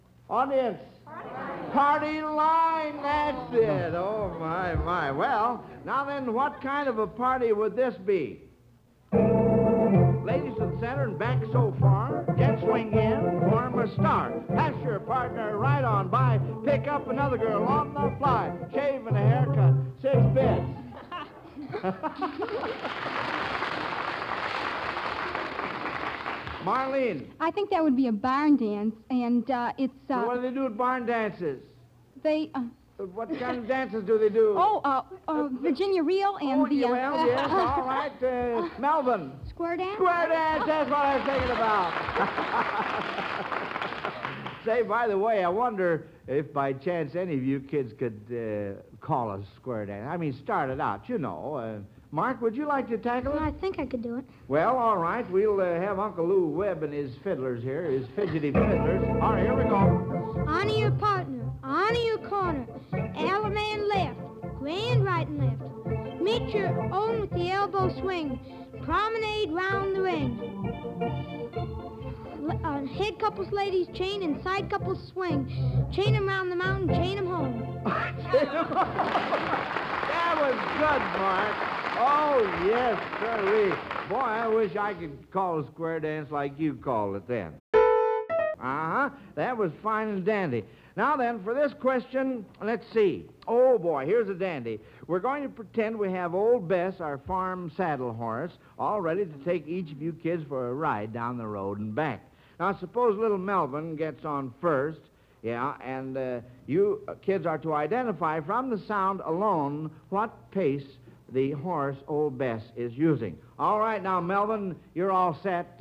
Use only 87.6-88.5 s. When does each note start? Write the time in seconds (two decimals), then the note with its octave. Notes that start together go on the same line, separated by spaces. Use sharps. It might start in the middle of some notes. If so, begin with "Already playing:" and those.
87.74 A4 B4
88.30 E5
88.39 D#5